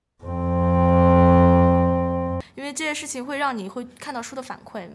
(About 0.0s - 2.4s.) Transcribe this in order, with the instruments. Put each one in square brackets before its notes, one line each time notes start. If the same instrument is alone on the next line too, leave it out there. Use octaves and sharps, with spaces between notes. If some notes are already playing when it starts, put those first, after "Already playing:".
[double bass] F2 C4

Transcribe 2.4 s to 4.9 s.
因为这些事情会让你会看到书的反馈。